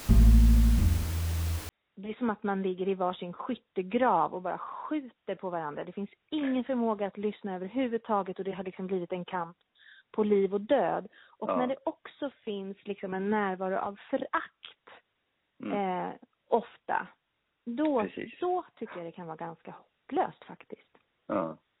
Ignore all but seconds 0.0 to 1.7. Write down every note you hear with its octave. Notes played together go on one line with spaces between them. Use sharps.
A1 A#3
E2 D#4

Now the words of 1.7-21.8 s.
det är som att man ligger i varsin skyttegrav och bara skjuter på varandra. Det finns ingen förmåga att lyssna överhuvudtaget och det har liksom blivit en kamp på liv och död. Och Ja. när det också finns liksom en närvaro av förakt Mm. eh, ofta, då, Precis. då tycker jag det kan vara ganska hopplöst faktiskt. Ja.